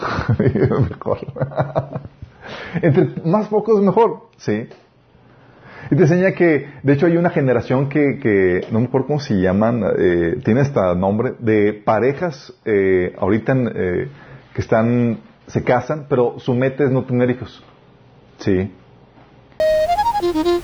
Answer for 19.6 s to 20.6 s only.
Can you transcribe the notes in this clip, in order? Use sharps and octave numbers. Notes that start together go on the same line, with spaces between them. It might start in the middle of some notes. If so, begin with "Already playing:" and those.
Already playing: D#5
F5
G#5
A#5
G#5
F4
D#4
F4